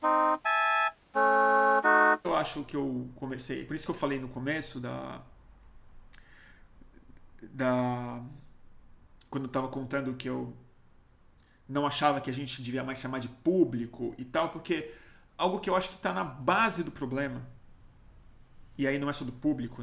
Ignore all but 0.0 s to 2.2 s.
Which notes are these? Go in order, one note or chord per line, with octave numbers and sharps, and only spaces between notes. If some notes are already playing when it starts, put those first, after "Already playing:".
C4 D#4
E5 G#5 A5
A3 C#4
A3 D#4 F#4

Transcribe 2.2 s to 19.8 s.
eu acho que eu comecei, por isso que eu falei no começo da da quando eu estava contando que eu não achava que a gente devia mais chamar de público e tal, porque algo que eu acho que está na base do problema, e aí não é só do público,